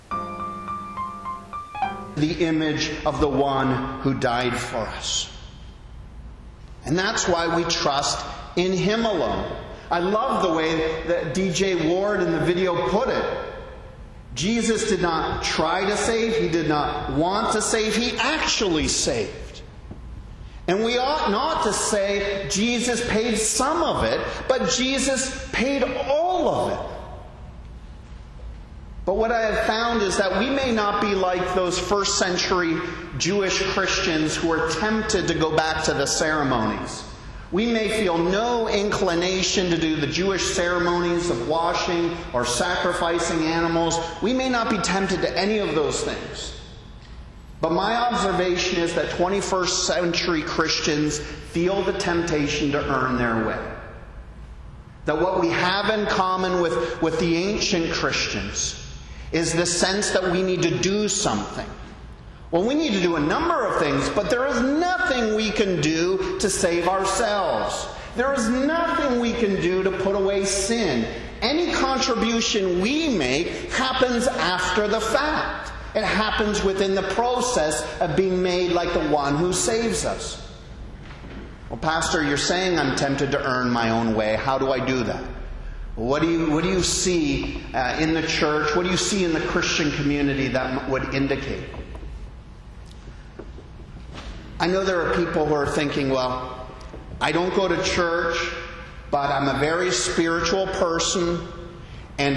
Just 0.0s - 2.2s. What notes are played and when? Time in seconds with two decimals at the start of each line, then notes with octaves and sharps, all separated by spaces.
0.11 G2 F3 G#3 D6
0.40 D6
0.68 D6
0.97 C6
1.25 C6
1.53 D6
1.75 G#5
1.82 G#1 G#2 G3 G5